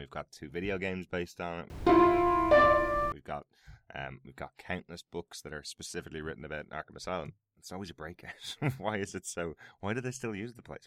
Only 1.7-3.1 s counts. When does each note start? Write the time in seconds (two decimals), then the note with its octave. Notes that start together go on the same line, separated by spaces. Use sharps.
1.86 E4 F4
2.51 D5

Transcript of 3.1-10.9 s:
We've got um, we've got countless books that are specifically written about Arkham Asylum. It's always a breakout. why is it so? Why do they still use the place?